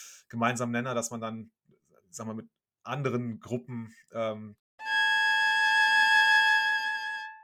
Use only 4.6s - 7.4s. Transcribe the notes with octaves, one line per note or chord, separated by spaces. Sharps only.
A5 G#6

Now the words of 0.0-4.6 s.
gemeinsamen Nenner, dass man dann, sagen wir, mit anderen Gruppen, ähm,